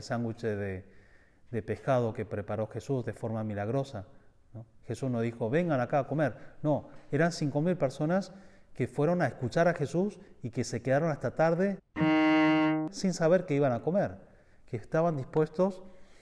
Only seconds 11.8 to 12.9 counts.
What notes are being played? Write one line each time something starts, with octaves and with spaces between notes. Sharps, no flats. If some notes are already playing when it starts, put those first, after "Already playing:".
D#3